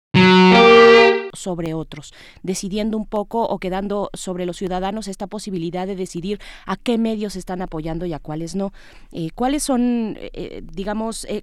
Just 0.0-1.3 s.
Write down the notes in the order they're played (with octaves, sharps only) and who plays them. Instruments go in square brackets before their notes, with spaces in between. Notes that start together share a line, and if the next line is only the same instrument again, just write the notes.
[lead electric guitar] F#3
[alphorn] A#3 [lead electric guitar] G4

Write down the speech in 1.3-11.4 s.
sobre otros, decidiendo un poco o quedando sobre los ciudadanos esta posibilidad de decidir a qué medios están apoyando y a cuáles no. Eh, ¿Cuáles son, eh, eh,